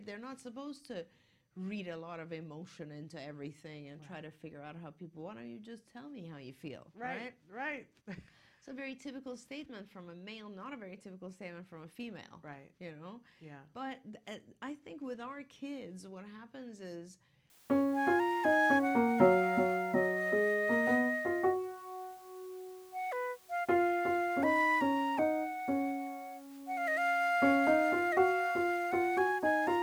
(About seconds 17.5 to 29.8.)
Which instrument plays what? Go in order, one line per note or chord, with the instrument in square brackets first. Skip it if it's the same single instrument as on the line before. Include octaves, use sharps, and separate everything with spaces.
[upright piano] C#4
[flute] G#5
[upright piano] F4
[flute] A#5
[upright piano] D#4 [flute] G#5
[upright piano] C#4
[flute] F#5
[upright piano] A#3
[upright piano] F#3 [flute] F5
[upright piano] F#3
[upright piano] F#3 [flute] D#5
[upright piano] G#3
A#3
B3
F4
F#4
[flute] F#5
B4
F5
[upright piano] F4 [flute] F5
[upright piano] F4
C#4
[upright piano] D#4 [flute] B5
[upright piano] C#4 [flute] A#5
[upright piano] D#4 [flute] F#5
[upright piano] C#4
[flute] F#5
F5
D#5
F5
[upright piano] C#4
D#4
F4
[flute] D#5
[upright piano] F#4 [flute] F5
[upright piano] F4
[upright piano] F4 [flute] F#5
[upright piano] F#4 [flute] G#5
[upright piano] D#4 [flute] G#5
[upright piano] F4 [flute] A#5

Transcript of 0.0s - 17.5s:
They're not supposed to read a lot of emotion into everything and try to figure out how people. Why don't you just tell me how you feel? Right, right, It's a very typical statement from a male, not a very typical statement from a female. right. You know. Yeah. But th- uh, I think with our kids, what happens is